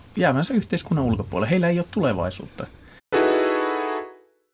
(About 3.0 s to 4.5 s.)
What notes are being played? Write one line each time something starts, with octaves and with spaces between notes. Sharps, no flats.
D#4 E4 F#4 G#4 A4 B4